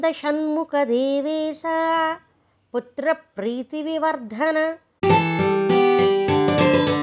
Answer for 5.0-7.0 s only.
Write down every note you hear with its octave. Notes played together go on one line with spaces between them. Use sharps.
G4
E3 A4
G3
B3 G4
G3
D3
D5
D3 C5
B4
D3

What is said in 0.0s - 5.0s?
स्कन्दषण्मुखदेवेशा पुत्रप्रीतिविवर्धन